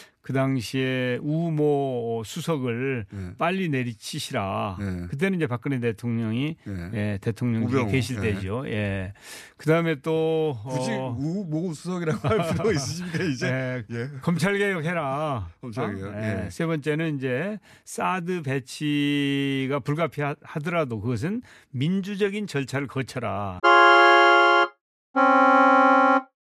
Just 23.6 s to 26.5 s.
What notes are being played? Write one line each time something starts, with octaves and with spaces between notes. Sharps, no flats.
F4 G#4 C#5 C6 F6
C4 C#4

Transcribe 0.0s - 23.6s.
그 당시에 우모 수석을 네. 빨리 내리치시라. 그때는 이제 박근혜 대통령이 예, 대통령이 우병우. 계실 네. 때죠. 예. 그 다음에 또 굳이 어, 우모 수석이라고 할 필요가 있으십니까 이제? 예. 검찰 개혁 해라. 검찰 개혁, 어? 예. 세 번째는 이제 사드 배치가 불가피하더라도 그것은 민주적인 절차를 거쳐라.